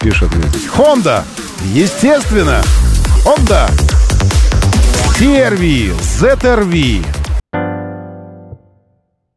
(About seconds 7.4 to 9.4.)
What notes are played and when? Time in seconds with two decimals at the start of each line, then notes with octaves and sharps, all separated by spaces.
7.53 G2 F3 B3 D4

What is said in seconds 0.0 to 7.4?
пишет. Honda. Естественно. Honda. CRV, ZRV,